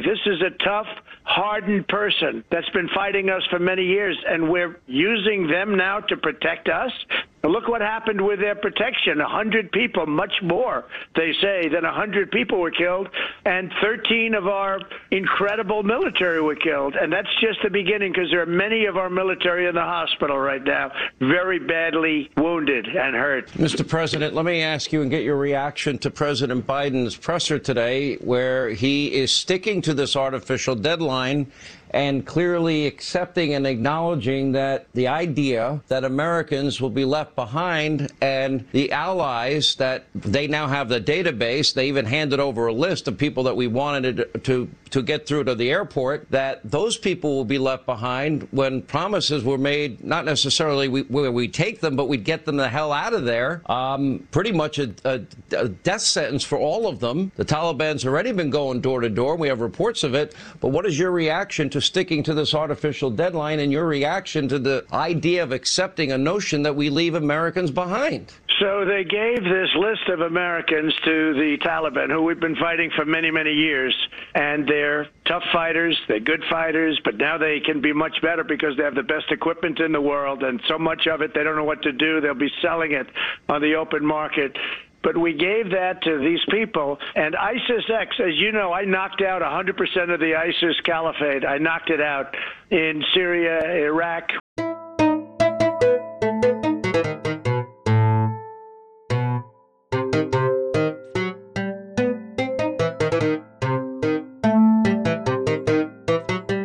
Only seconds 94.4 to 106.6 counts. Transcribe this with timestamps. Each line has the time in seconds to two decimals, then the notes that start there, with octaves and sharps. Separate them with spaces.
94.58 E4
94.99 D#4
95.40 E4
95.60 E4
95.81 B3
96.22 A3
96.43 B3
96.63 D#4
96.84 F#3
96.94 E3
97.04 D#3
97.25 D#3
97.45 B2
97.86 A2
99.10 B2
99.92 C3
100.13 D#3
100.33 C3
100.74 D#3
101.15 F#3
101.56 G3
101.97 B3
102.38 C4
102.59 D#4
102.79 E3
103.00 D#3
103.12 E3
103.21 D#3
103.62 C3
104.03 D#3
104.44 A3
104.85 G3
105.05 E3
105.26 C3
105.47 D#3
105.67 D#3
106.08 E3
106.29 F#3
106.49 G3